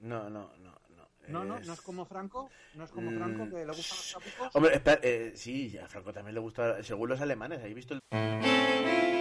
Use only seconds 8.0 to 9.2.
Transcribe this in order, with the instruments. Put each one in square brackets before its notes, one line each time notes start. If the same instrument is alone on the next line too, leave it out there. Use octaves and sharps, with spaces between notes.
[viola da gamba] A2
C4 C#4 A4
E4 F4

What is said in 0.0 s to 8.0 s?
no, no, no. No. No, no, Es- como Franco, no es como Mm. Franco que le gustan los trabucos. Hombre, espera, eh, sí, a Franco también le gusta, según los alemanes, ¿habéis visto el